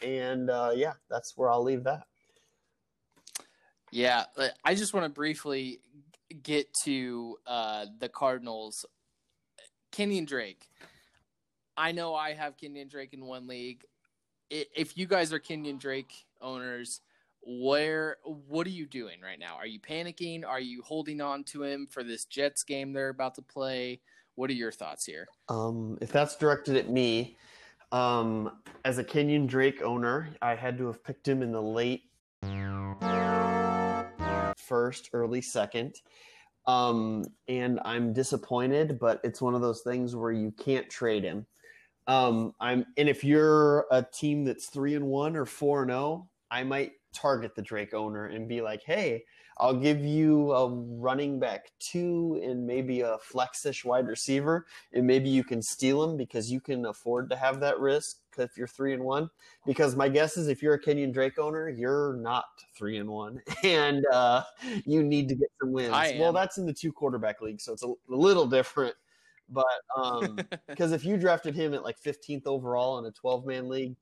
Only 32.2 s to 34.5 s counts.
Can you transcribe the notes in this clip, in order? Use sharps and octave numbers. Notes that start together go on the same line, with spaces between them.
G2
F#2 F#3 A#3 A4
E2 G2 D#4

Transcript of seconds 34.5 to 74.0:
first, early second. Um, and I'm disappointed, but it's one of those things where you can't trade him. Um, I'm, and if you're a team that's three and one or four and zero, I might target the Drake owner and be like, "Hey, I'll give you a running back two and maybe a flexish wide receiver, and maybe you can steal him because you can afford to have that risk if you're three and one. Because my guess is, if you're a Kenyan Drake owner, you're not three and one, and uh, you need to get some wins. Well, that's in the two quarterback league, so it's a, a little different. But um, because if you drafted him at like 15th overall in a 12 man league,